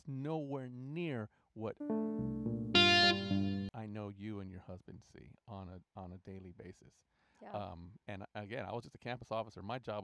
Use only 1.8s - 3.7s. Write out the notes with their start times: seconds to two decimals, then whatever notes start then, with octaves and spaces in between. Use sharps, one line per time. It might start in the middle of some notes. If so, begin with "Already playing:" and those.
Already playing: D4
1.90 A3
2.19 C2
2.46 A#2
2.75 G2 F4
3.03 G3
3.31 G2